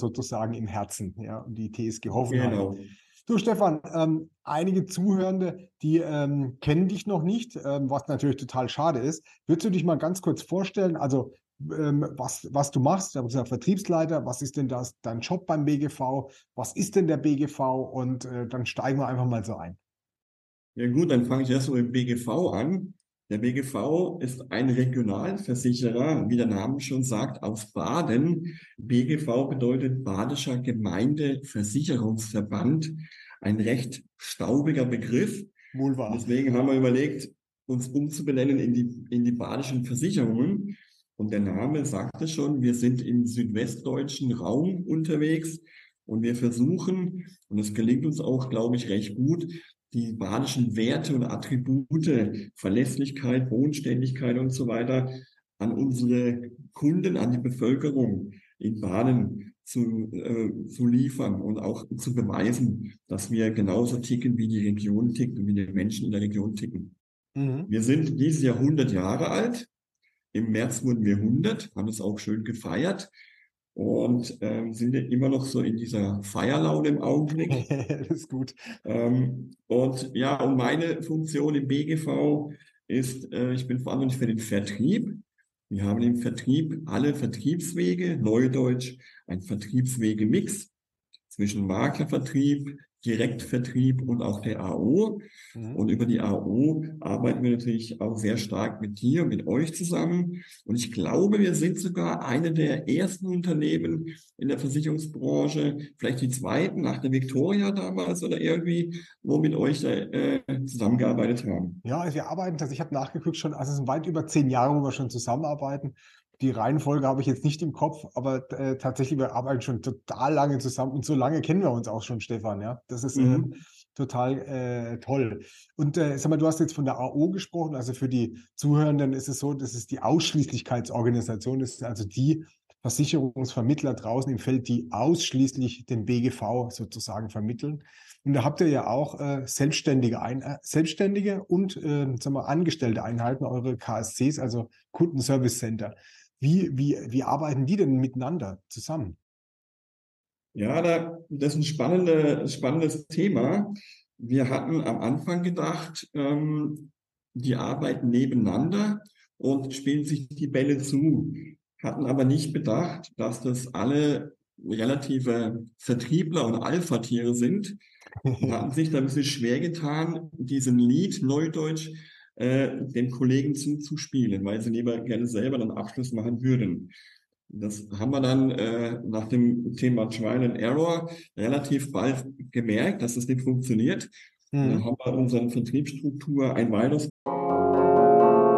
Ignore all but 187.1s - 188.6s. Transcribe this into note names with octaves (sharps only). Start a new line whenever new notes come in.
C#3 F3
F#2
C#3 F3
A#2
F3 A3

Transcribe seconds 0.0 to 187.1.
sozusagen im Herzen, ja, und die TSG Hoffenheim. Genau. Du Stefan, ähm, einige Zuhörende, die ähm, kennen dich noch nicht, ähm, was natürlich total schade ist. Würdest du dich mal ganz kurz vorstellen, also ähm, was, was du machst, du bist ja Vertriebsleiter, was ist denn das, dein Job beim BGV, was ist denn der BGV und äh, dann steigen wir einfach mal so ein. Ja gut, dann fange ich erst mal mit dem BGV an. Der BGV ist ein Regionalversicherer, wie der Name schon sagt, aus Baden. BGV bedeutet Badischer Gemeindeversicherungsverband. Ein recht staubiger Begriff. Wohl wahr. Deswegen haben wir überlegt, uns umzubenennen in die, in die badischen Versicherungen. Und der Name sagt es schon, wir sind im südwestdeutschen Raum unterwegs und wir versuchen, und es gelingt uns auch, glaube ich, recht gut, die badischen Werte und Attribute, Verlässlichkeit, Bodenständigkeit und so weiter an unsere Kunden, an die Bevölkerung in Baden zu, äh, zu liefern und auch zu beweisen, dass wir genauso ticken, wie die Region tickt und wie die Menschen in der Region ticken. Mhm. Wir sind dieses Jahr 100 Jahre alt. Im März wurden wir 100, haben es auch schön gefeiert und ähm, sind immer noch so in dieser Feierlaune im Augenblick. das ist gut. Ähm, und ja, und meine Funktion im BGV ist, äh, ich bin verantwortlich für den Vertrieb. Wir haben im Vertrieb alle Vertriebswege, Neudeutsch, ein Vertriebswege-Mix zwischen Maklervertrieb, Direktvertrieb und auch der AO. Mhm. Und über die AO arbeiten wir natürlich auch sehr stark mit dir, mit euch zusammen. Und ich glaube, wir sind sogar eine der ersten Unternehmen in der Versicherungsbranche, vielleicht die zweiten nach der Victoria damals oder irgendwie, wo mit euch äh, zusammengearbeitet haben. Ja, also wir arbeiten, also ich habe nachgeguckt schon, also es sind weit über zehn Jahre, wo wir schon zusammenarbeiten. Die Reihenfolge habe ich jetzt nicht im Kopf, aber äh, tatsächlich, wir arbeiten schon total lange zusammen und so lange kennen wir uns auch schon, Stefan, ja. Das ist mhm. äh, total äh, toll. Und äh, sag mal, du hast jetzt von der AO gesprochen, also für die Zuhörenden ist es so, das ist die Ausschließlichkeitsorganisation, das ist also die Versicherungsvermittler draußen im Feld, die ausschließlich den BGV sozusagen vermitteln. Und da habt ihr ja auch äh, selbstständige, Ein äh, selbstständige und äh, sagen wir, angestellte Einheiten, eure KSCs, also Kundenservice Center. Wie, wie, wie arbeiten die denn miteinander zusammen? Ja, da, das ist ein spannende, spannendes Thema. Wir hatten am Anfang gedacht, ähm, die arbeiten nebeneinander und spielen sich die Bälle zu, hatten aber nicht bedacht, dass das alle relative Vertriebler und Alpha-Tiere sind, hatten sich da ein bisschen schwer getan, diesen Lied Neudeutsch äh, den Kollegen zuzuspielen, weil sie lieber gerne selber dann Abschluss machen würden. Das haben wir dann äh, nach dem Thema Trial and Error relativ bald gemerkt, dass das nicht funktioniert Mhm. Dann haben wir unsere Vertriebsstruktur ein weiteres